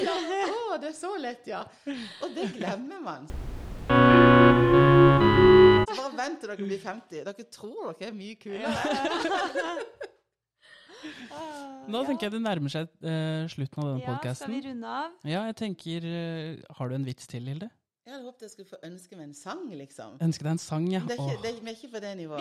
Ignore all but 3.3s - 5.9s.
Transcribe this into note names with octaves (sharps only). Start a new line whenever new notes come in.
B2 C#4
F4
C#3
G#2 B5
F#4